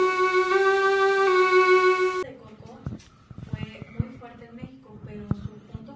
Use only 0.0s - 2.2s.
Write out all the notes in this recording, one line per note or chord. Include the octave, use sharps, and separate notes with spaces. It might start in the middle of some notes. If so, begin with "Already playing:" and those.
Already playing: F#4
G4
F#4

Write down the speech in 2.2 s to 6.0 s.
de Coco fue muy fuerte en México, pero su punto